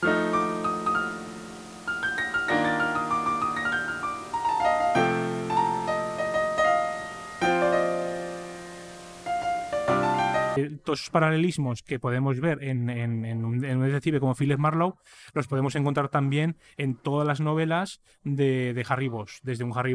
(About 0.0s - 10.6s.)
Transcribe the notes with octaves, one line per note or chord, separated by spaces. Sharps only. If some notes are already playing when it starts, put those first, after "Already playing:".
F3 A3 D#4 F6
D6
D#6
D#6
F6
F6
G6
A#6
F6
D#3 A#3 D4 F4 A#6
A6
F6
D#6
D6
D6
D#6
A#6
F6
G6
F6
D6
A#5
A#5
A5
F5
D#5
F5
C3 F3 A3 G5
A5
A#5
D#5
D#5
D#5
D#5
F5
F3 C4 F4 G5
D5
D#5
F5
F5
D5
C3 G3 D4 F4 D5
A5
F5
G5
D#5